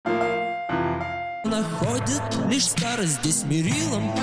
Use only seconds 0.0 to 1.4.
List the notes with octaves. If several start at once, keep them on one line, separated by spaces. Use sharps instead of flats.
A2 F3 A#3 F5
F5
F2 C3 E3
F5